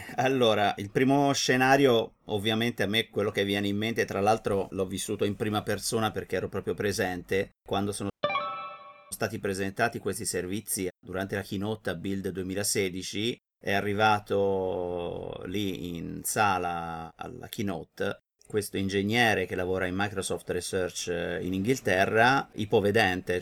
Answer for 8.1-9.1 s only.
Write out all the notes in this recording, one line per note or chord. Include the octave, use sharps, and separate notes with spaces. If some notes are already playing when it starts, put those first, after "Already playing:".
D5
G5
C#6
E6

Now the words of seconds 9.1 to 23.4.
stati presentati questi servizi durante la keynote a Build 2016, è arrivato lì in sala alla keynote questo ingegnere che lavora in Microsoft Research eh, in Inghilterra, ipovedente,